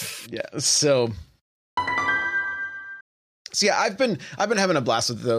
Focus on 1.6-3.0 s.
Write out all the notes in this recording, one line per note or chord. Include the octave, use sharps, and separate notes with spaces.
B5
B6
D6
G6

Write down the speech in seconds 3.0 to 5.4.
so yeah i've been i've been having a blast with it though.